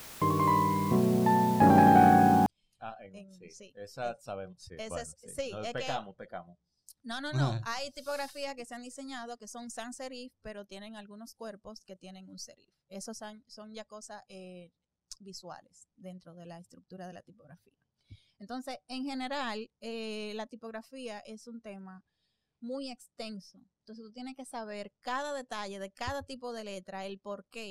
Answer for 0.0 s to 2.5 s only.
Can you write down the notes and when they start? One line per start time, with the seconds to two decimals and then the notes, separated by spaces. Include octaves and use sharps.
0.21 G2 D#3 G3 C6
0.30 C#6
0.40 C6
0.48 B5
0.91 B2 F#3 A3
1.26 A5
1.60 G2 D#3 F#3 A3 C#4 G#5
1.70 G5
1.78 G#5
1.87 G5
1.96 F#5